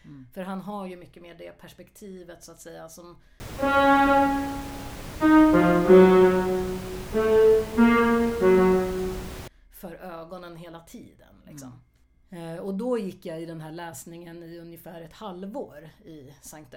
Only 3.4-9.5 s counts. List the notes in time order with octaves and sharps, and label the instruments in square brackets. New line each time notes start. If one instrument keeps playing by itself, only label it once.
[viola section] C#4
D#4
F3
F#3
A3
A#3
F#3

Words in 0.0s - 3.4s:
Mm. För han har ju mycket mer det perspektivet så att säga som